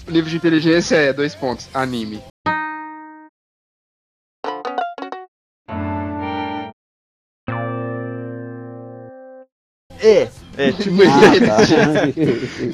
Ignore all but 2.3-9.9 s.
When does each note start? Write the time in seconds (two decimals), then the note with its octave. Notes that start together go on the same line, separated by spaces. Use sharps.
2.46 D#4
4.44 D3 F3 B5
4.65 B3 C#4
4.78 F5 F#5
4.98 C#4 F#4
5.12 F#4
5.68 F#2 A2 A3 B3 D4 E5
6.19 G3 A#4 G5
7.48 A#2 C4 D5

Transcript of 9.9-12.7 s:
É, é, tipo Ah, isso. tá.